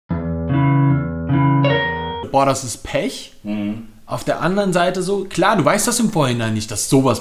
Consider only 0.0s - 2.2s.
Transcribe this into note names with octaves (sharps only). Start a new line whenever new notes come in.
E2
C#3 E3
E2
C#3 E3
C#5
E2 A#4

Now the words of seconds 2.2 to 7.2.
boah, das ist Pech. Mhm. Auf der anderen Seite so, klar, du weißt das im Vorhinein nicht, dass sowas